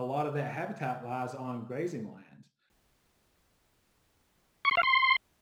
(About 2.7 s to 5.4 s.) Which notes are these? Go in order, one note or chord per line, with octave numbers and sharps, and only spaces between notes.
C#6
C6
F5
C6